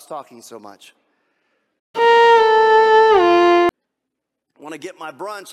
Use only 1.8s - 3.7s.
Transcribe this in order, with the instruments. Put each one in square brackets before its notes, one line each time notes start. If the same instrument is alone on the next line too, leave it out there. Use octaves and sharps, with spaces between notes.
[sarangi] A#4
A4
F4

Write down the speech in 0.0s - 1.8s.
talking so much.